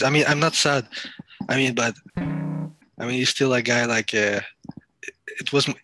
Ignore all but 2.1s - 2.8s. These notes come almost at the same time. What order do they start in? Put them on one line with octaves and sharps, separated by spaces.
F3 C#4 D#3 F#3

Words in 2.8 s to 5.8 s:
I mean, he's still a guy like uh, it was.